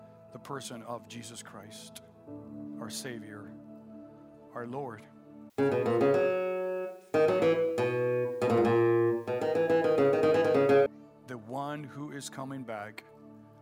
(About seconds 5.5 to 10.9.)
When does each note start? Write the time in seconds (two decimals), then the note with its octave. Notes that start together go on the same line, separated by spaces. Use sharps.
5.58 C#3
5.72 B2
5.86 A#2
6.01 C#3
6.14 F#3
7.14 D#3
7.28 F#3
7.42 E3
7.78 B2
8.42 B2
8.50 A#2
8.57 G#2
8.65 A#2
9.27 B2
9.41 D#3
9.55 E3
9.70 E3
9.84 D#3
9.98 C#3
10.13 D#3
10.23 D#3
10.34 E3
10.44 D#3
10.54 C#3
10.69 C#3